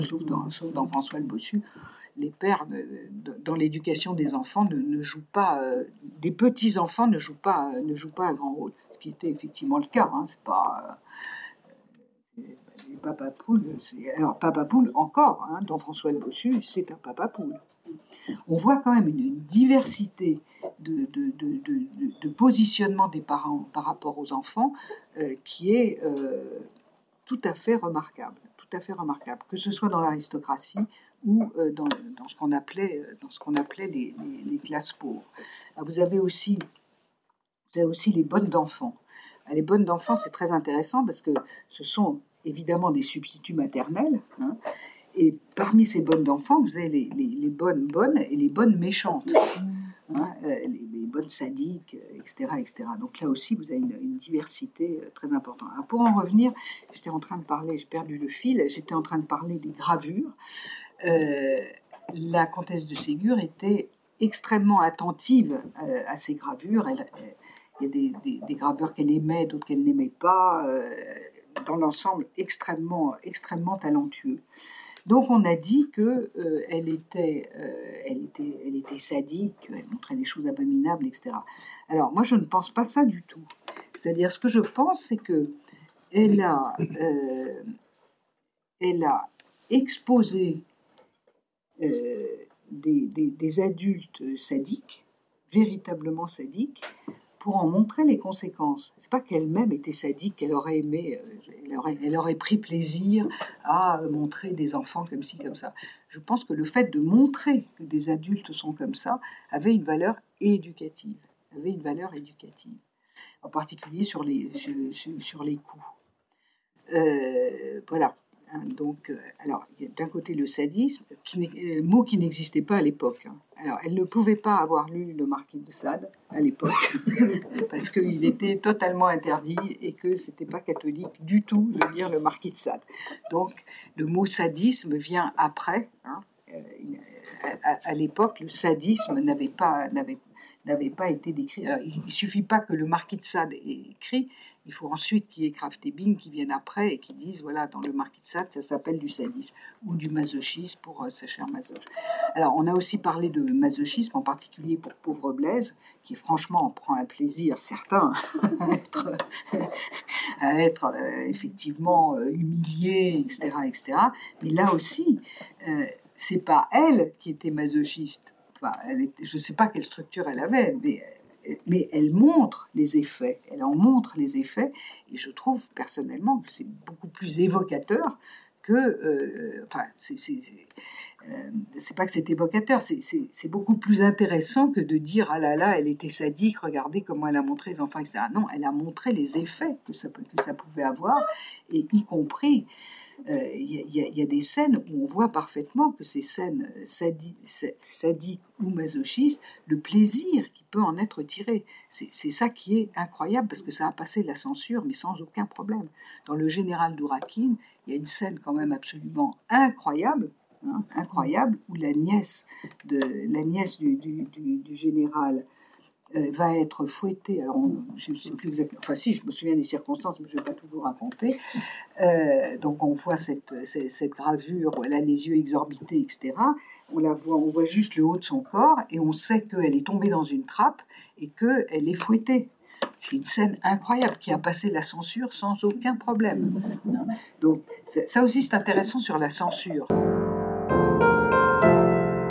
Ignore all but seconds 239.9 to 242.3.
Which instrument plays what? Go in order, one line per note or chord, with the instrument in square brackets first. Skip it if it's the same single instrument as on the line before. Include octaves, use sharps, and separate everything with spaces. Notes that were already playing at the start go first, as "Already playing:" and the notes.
Already playing: [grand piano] A1 G2 F3 A3
E1 D2 D3 F3 A3 C5
A#4
C5
C2 C3 F3 A3 E5